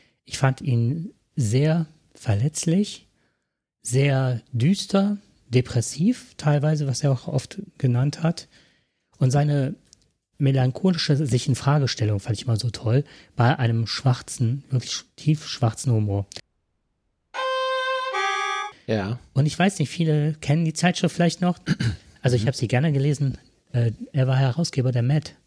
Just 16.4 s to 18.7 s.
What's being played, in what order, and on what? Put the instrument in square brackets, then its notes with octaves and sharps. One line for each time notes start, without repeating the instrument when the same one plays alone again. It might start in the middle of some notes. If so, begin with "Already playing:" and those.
[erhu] C5
[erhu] G4 [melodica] G#4 C#6 D6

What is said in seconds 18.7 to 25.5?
Ja. Und ich weiß nicht, viele kennen die Zeitschrift vielleicht noch. Also ich habe sie gerne gelesen. Äh, er war Herausgeber der Mad.